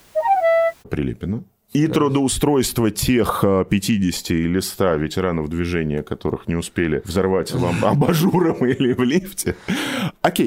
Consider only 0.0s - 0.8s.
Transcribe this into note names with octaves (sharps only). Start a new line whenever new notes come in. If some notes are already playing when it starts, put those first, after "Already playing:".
D#5
A#5
G5
F#5
E5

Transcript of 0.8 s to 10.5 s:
Прилепина. И трудоустройство тех 50 э, или 100 ветеранов движения, которых не успели взорвать вам абажуром или в лифте. Окей,